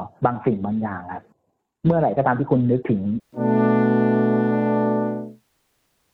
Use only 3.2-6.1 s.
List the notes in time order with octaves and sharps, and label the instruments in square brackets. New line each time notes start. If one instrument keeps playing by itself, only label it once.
[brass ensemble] B2 A3 D4